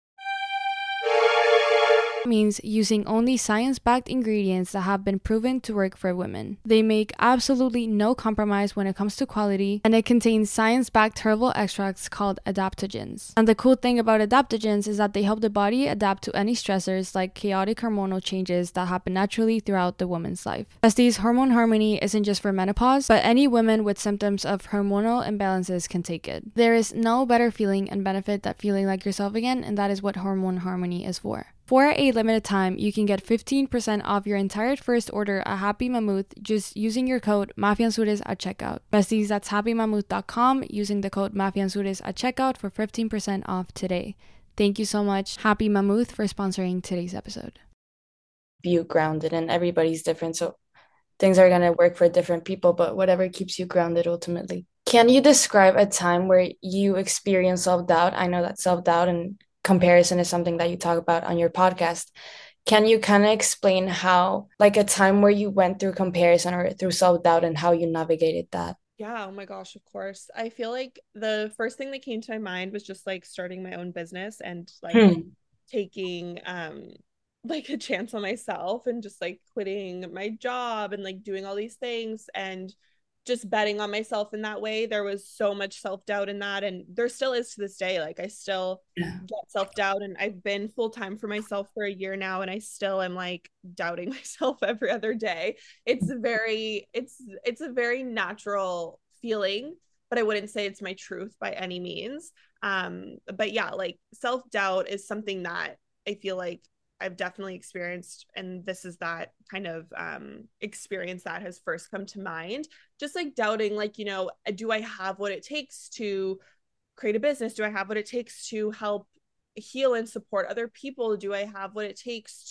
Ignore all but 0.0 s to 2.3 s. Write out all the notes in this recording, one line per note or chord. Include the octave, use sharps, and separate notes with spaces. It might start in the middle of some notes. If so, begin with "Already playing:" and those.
G5
A4 A#4 D5 F5 G#5 C#6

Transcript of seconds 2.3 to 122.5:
means using only science backed ingredients that have been proven to work for women. They make absolutely no compromise when it comes to quality, and it contains science backed herbal extracts called adaptogens. And the cool thing about adaptogens adaptogens is that they help the body adapt to any stressors like chaotic hormonal changes that happen naturally throughout the woman's life. Besties hormone harmony isn't just for menopause, but any women with symptoms of hormonal imbalances can take it. There is no better feeling and benefit than feeling like yourself again, and that is what hormone harmony is for. For a limited time, you can get 15% off your entire first order at Happy Mammoth just using your code MAFEANZURES at checkout. Besties, that's happymammoth.com using the code MAFEANZURES at checkout for 15% off today. Thank you so much, Happy Mammoth, for sponsoring today's episode. You grounded, and everybody's different. So things are going to work for different people, but whatever keeps you grounded ultimately. Can you describe a time where you experience self doubt? I know that self doubt and comparison is something that you talk about on your podcast. Can you kind of explain how, like, a time where you went through comparison or through self doubt and how you navigated that? Yeah, oh my gosh, of course. I feel like the first thing that came to my mind was just like starting my own business and like hmm. taking um like a chance on myself and just like quitting my job and like doing all these things and just betting on myself in that way. There was so much self-doubt in that and there still is to this day. Like i still yeah. get self-doubt and i've been full-time for myself for a year now and i still am like doubting myself every other day. It's very it's it's a very natural feeling but i wouldn't say it's my truth by any means. Um but yeah like self-doubt is something that i feel like I've definitely experienced, and this is that kind of um, experience that has first come to mind. Just like doubting, like, you know, do I have what it takes to create a business? Do I have what it takes to help heal and support other people? Do I have what it takes